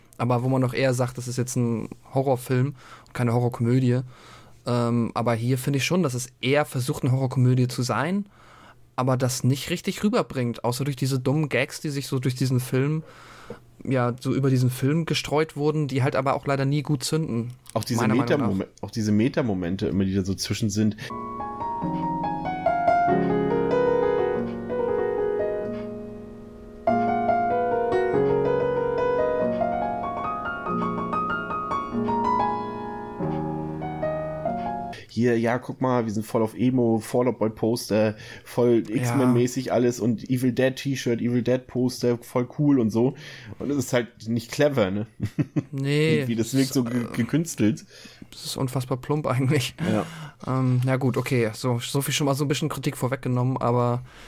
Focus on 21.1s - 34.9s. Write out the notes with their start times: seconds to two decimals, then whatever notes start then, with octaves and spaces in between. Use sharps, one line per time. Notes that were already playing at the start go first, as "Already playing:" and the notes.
Already playing: A#2 G#3 B5 C#6
21.40 G#5
21.60 A#5
21.82 F2 D#3 F#3 A#5
22.02 A#5
22.24 G#5
22.45 F#5
22.66 F5
22.88 F5
23.08 C#2 C#3 F3 G#3 F#4
23.30 G#4
23.50 A#4
23.71 B4
23.87 A#4
24.03 G#4
24.18 F#4
24.35 A#2 F#3
24.70 B4
24.79 A#4
24.88 G#4
24.98 F#4
25.18 G#4
25.39 D#5
25.61 A#2 G#3
26.87 A#2 G#3 F5
27.08 F#5
27.28 F5
27.50 B4
27.71 A#4
27.92 F#4
28.13 C#2 C#3 F#3 G#4
28.29 A#4
28.45 B4
28.60 B4
28.76 A#4
28.98 B4
29.18 D#5
29.39 A#2 F#3 D#5
29.61 F5
29.72 F#5
29.82 G#5
30.03 C#6
30.17 C#6
30.24 D#6
30.45 F6
30.66 A#2 F3 G#3 D#6
30.82 C#6
30.98 C#6
31.13 D#6
31.30 F6
31.50 D#6
31.71 C#6
31.92 A#2 G#3
32.08 A#5
32.24 B5
32.39 G#5
33.19 D#2 D#3 F#3
33.82 F#5
34.02 D#5
34.45 A#2 F#3 F5
34.66 G#5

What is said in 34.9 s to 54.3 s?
Hier, ja, guck mal, wir sind voll auf Emo, auf Boy Poster, voll X-Men-mäßig alles und Evil Dead T-Shirt, Evil Dead Poster, voll cool und so. Und es ist halt nicht clever, ne? Nee. Wie das wirkt so ge gekünstelt. Das ist unfassbar plump eigentlich. Ja. Ähm, na gut, okay, so, so viel schon mal so ein bisschen Kritik vorweggenommen, aber